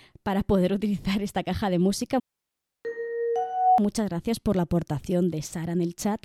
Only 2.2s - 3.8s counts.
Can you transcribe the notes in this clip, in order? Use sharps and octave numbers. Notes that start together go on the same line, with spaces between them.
A#4
F#5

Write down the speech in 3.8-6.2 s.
Muchas gracias por la aportación de Sara en el chat.